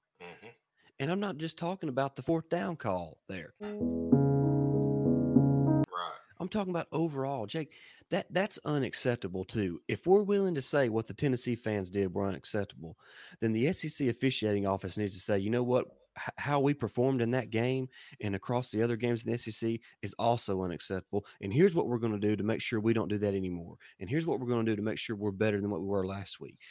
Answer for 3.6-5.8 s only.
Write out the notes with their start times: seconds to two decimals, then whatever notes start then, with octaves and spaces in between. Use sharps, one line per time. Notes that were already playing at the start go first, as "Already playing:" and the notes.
Already playing: G#3
3.80 E2
4.12 C#3
4.42 D#4
4.74 G#3
5.05 E2
5.36 C#3
5.67 D#4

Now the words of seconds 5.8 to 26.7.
Right. I'm talking about overall, Jake. That that's unacceptable too. If we're willing to say what the Tennessee fans did were unacceptable, then the SEC officiating office needs to say, you know what, H- how we performed in that game and across the other games in the SEC is also unacceptable. And here's what we're going to do to make sure we don't do that anymore. And here's what we're going to do to make sure we're better than what we were last week.